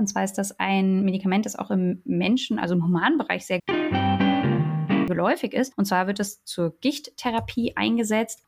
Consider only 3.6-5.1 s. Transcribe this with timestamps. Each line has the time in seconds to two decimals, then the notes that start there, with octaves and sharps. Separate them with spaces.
3.69 D#4 F4 G4
3.91 G2 G3 C4 G5
4.20 G3 C#4 D4 G4 B4 G5
4.43 C#3 G#3 A#3 F4 G4
4.58 D#3
4.89 G3 G#3 A#3 C#4 E4 G4